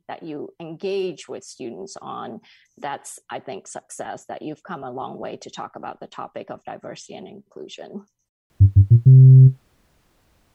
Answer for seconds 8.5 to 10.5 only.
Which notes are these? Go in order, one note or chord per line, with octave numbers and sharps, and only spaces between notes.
G2
G2
A#2
C3